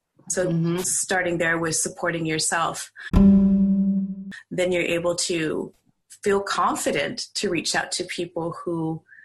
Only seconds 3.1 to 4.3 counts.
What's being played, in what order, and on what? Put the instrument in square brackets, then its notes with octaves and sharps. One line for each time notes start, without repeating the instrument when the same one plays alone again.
[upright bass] F#3 G3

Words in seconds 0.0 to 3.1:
So, mm-hmm. starting there with supporting yourself,